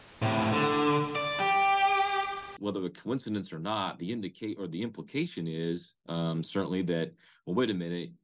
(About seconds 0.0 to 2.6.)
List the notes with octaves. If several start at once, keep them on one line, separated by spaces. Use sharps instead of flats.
A2 C3
D3
D5
G4